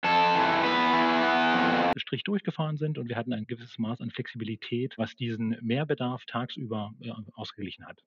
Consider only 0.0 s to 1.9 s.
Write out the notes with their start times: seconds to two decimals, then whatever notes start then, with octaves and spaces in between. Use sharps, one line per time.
0.04 F2 A4
0.35 E3
0.63 B3 B4
0.93 E3
1.23 B3
1.53 F2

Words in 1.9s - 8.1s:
strich durchgefahren sind und wir hatten ein gewisses Maß an Flexibilität, was diesen Mehrbedarf tagsüber äh, ausgeglichen hat.